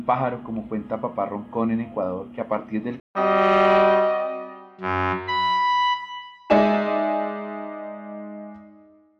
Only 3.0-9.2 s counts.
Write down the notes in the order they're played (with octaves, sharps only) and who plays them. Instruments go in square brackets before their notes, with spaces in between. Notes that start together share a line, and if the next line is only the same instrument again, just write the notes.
[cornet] G3 [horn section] C4 F#4 D#5
[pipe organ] F#2
B5
[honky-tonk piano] G#3 D#4 D5 E5 G#5 E7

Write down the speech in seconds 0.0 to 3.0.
pájaro, como cuenta Papá Roncón en Ecuador, que a partir del